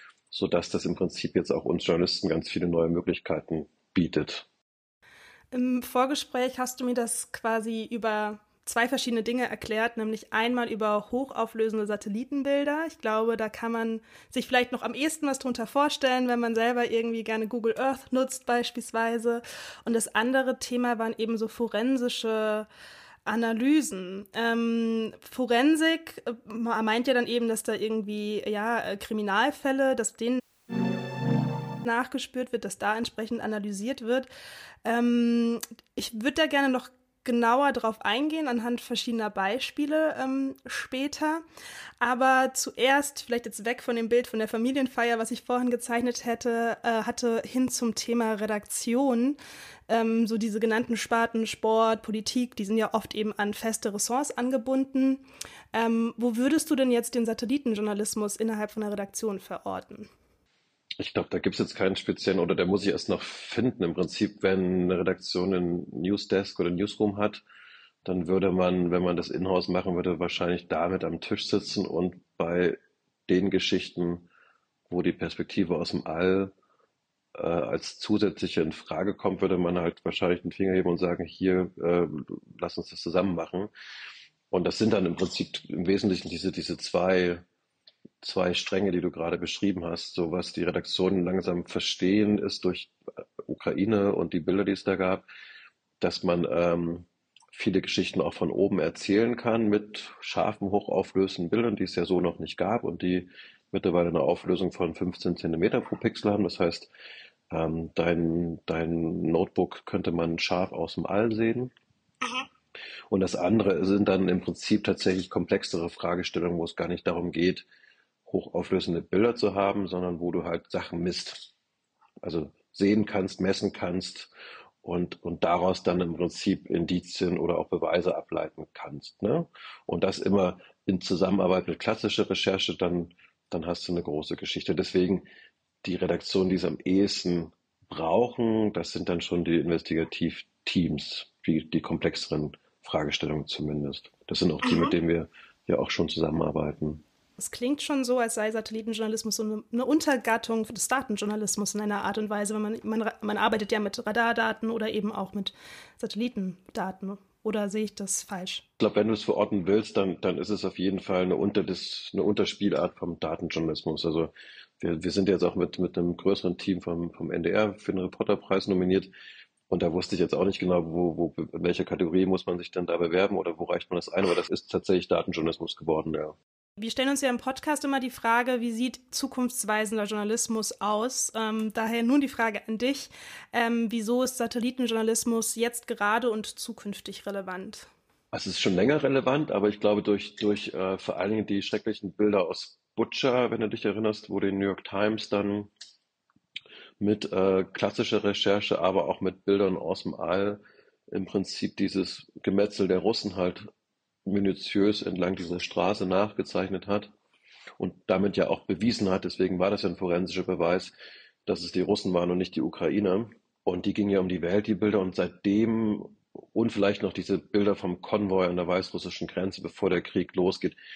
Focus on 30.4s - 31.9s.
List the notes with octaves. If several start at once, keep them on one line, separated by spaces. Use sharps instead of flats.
C3 F#3 A#3 A5
C3 D#3 G3 A#3